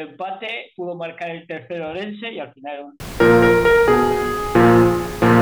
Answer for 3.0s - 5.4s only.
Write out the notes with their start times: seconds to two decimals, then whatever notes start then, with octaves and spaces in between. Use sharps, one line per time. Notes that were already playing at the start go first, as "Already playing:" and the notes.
3.20 A#2 F3 A#4
3.42 A#4
3.65 A#4
3.88 B2 G#4
4.55 A#2 F3
5.22 A#2 F3